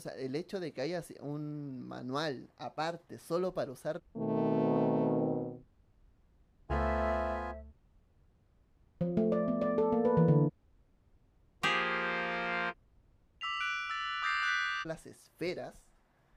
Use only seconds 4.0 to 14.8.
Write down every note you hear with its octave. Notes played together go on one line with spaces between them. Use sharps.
B2 D#3 A3 C4
C#2 A3 B3 F4 C5 E5 G#5
F3
A3
D5
B3
D5
A4
A#3
B4
E3
D3
F3 A#3 G4 G#4 C5
D6 E6 B6 F7
F#6 D7
E6 A6
D6 D#6 G6 A6 A#6 C7
F#6 G6 B6